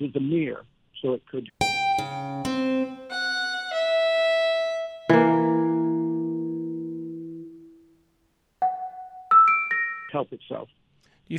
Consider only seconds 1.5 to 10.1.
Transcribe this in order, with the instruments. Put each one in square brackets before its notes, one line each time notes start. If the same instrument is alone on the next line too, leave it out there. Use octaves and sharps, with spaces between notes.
[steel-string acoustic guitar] G5
C#3
C4
[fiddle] F#5
E5
[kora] E3 A#3
[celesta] F#5
E6
D7
A#6